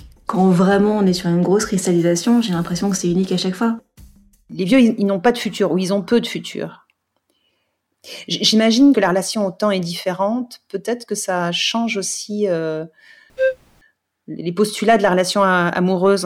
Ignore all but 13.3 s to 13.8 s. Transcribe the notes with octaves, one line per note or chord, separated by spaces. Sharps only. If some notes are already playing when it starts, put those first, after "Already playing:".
C5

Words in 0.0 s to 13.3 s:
quand vraiment on est sur une grosse cristallisation, j'ai l'impression que c'est unique à chaque fois. Les vieux, ils, n'ont pas de futur ou ils ont peu de futur. J'imagine que la relation au temps est différente. Peut-être que ça change aussi euh,